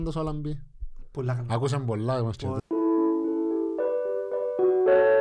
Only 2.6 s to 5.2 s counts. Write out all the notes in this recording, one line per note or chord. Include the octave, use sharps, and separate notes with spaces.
E4 A4
C#4
E4 A4
G4
B4 D5
G4
B4 D5
F#4
A4 C#5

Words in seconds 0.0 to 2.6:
τόσο λαμπή. Πολλά καλά. Άκουσαν πολλά όμως και Πολλά